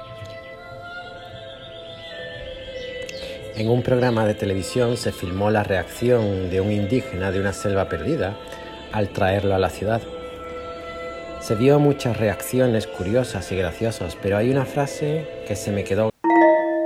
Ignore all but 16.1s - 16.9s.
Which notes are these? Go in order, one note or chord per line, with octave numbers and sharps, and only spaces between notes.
E4
F5
E4
D#5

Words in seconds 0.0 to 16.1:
En un programa de televisión se filmó la reacción de un indígena de una selva perdida al traerlo a la ciudad. Se vio muchas reacciones curiosas y graciosas, pero hay una frase que se me quedó